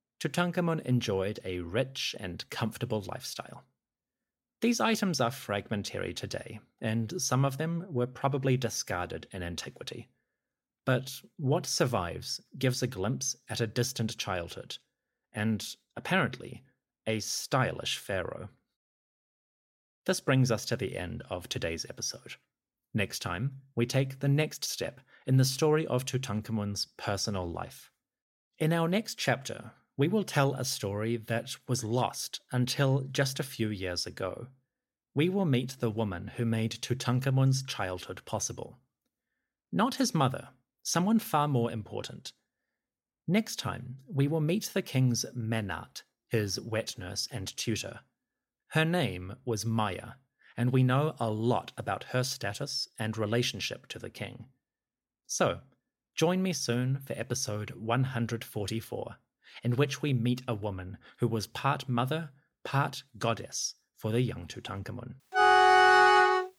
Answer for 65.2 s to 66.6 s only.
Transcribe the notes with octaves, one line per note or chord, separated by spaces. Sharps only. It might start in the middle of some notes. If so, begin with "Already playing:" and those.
F#4 G#4 F#5